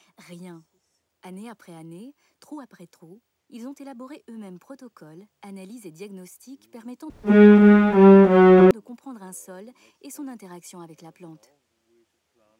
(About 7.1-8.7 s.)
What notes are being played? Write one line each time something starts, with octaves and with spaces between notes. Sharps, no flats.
G#3
G#3
G3
F#3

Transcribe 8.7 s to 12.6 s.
de comprendre un sol et son interaction avec la plante.